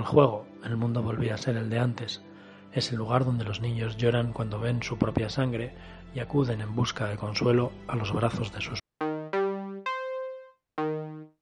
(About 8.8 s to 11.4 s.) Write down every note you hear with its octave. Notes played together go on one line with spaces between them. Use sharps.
D#3
G3
C5
D#3